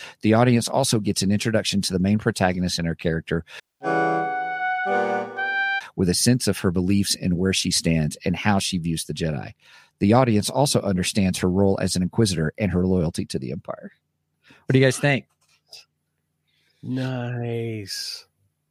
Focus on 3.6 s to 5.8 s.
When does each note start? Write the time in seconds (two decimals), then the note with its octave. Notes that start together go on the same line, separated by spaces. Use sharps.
3.83 C#3 E3 G3 F#5
4.86 A#2 G3 B3
5.37 G5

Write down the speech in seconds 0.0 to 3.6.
The audience also gets an introduction to the main protagonist and her character